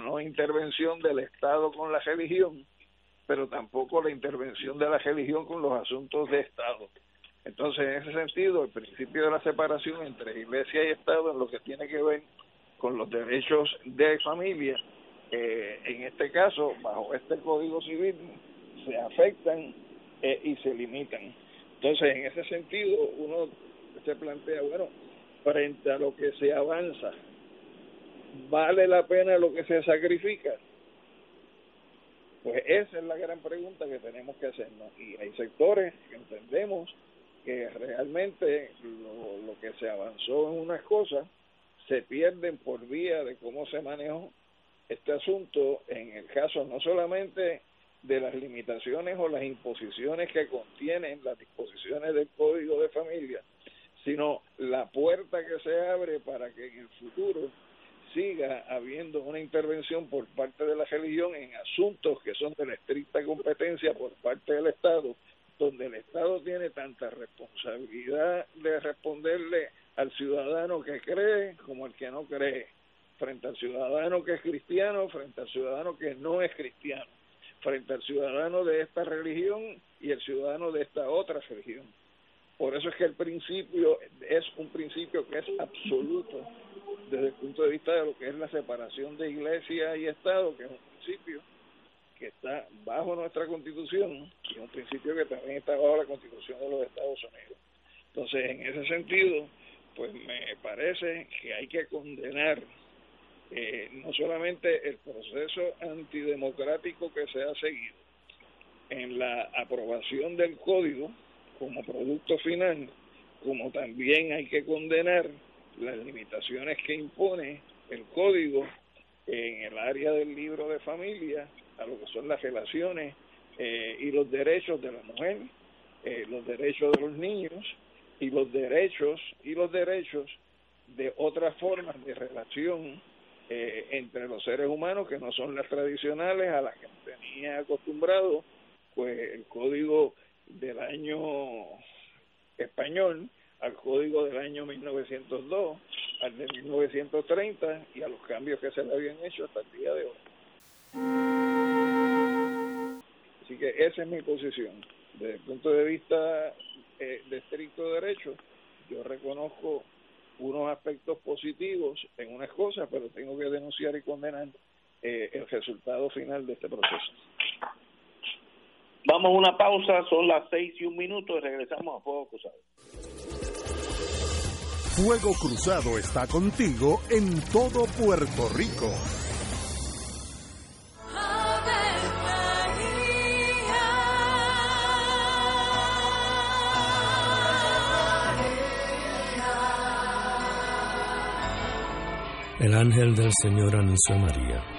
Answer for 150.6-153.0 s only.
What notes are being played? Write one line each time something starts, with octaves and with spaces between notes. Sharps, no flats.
C4 A#4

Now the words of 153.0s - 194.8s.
así que esa es mi posición desde el punto de vista eh, de estricto derecho yo reconozco unos aspectos positivos en unas cosas, pero tengo que denunciar y condenar eh, el resultado final de este proceso. Vamos a una pausa, son las seis y un minuto y regresamos a Fuego Cruzado. Fuego Cruzado está contigo en todo Puerto Rico. El ángel del Señor anunció a María.